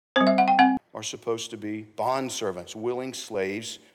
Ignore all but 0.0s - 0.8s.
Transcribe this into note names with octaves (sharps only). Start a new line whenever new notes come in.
G3 C4 C5
E5
F#5
G5
C4 F#5